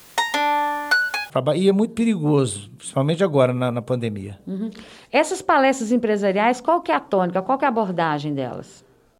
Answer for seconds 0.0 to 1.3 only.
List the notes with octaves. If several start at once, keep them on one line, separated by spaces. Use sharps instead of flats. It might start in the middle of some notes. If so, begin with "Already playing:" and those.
A#5
D4
F#6
G#5